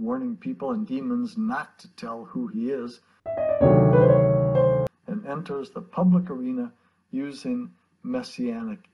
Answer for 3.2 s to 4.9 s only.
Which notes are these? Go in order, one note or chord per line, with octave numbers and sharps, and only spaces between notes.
E5
D#5
D5
D2 C3 D#3 F#3 C#5
B4
C5
C#5
C5